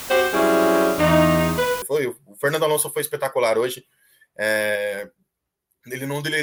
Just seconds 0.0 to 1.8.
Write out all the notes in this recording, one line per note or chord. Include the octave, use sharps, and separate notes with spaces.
C4 F#4 G4 C5
F#3 G3 C4 C#4 E4 G#4
E2 D#4
B4